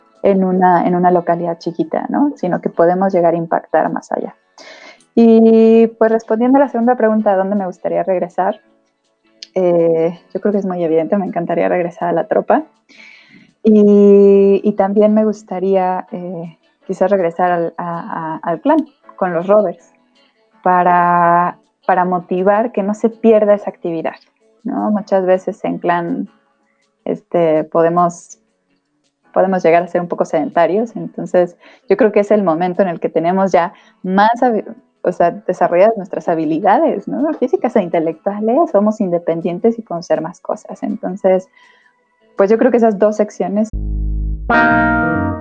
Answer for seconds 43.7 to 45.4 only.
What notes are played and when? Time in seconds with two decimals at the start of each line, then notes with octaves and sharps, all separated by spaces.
43.73 G#1
44.50 B2 A#3 D#4
44.71 B1
45.03 E3
45.15 F#2